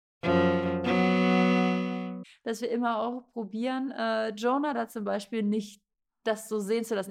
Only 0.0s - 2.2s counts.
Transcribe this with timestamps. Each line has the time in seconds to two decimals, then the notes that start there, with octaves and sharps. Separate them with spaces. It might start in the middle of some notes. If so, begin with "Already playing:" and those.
0.22 F#2 F3
0.83 F#3 B3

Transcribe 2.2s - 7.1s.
dass wir immer auch probieren, äh, Jonah da zum Beispiel nicht das so sehen zu lassen.